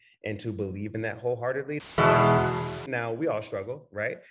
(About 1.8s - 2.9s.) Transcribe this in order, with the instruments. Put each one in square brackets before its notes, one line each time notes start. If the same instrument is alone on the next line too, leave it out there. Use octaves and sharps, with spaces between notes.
[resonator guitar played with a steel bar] E2 B2 G#3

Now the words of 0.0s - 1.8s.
and to believe in that wholeheartedly.